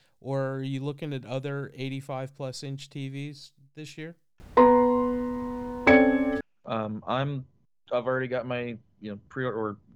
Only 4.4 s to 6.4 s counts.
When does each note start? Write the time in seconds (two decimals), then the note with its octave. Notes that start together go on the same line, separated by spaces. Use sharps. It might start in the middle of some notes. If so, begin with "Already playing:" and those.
4.57 B3 A#5 C6
5.87 C4 C#4 A4 D5 G#6 C#7